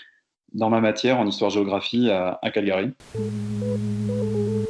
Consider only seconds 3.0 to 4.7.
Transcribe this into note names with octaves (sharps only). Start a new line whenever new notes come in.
A2 G#3 A4
B4
B4
A4
G#4
A4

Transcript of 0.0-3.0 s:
dans ma matière en histoire-géographie à, Calgary.